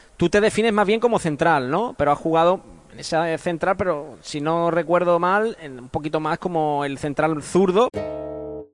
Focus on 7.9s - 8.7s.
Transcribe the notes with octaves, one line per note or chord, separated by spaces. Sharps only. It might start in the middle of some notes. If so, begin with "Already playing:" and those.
D2 D#4 A4 D#5 E5